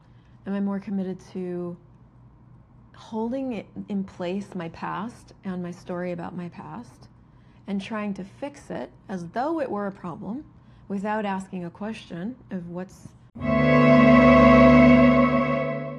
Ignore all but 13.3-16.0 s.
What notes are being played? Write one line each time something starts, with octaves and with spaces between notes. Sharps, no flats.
D2 B3 C5 C#5 E5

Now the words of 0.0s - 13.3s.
Am I more committed to holding in place my past and my story about my past and trying to fix it as though it were a problem without asking a question of what's